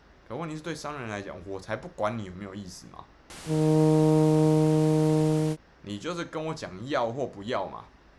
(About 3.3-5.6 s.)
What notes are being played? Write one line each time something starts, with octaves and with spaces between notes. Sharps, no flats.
D#3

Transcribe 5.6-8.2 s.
你就是跟我讲要或不要嘛，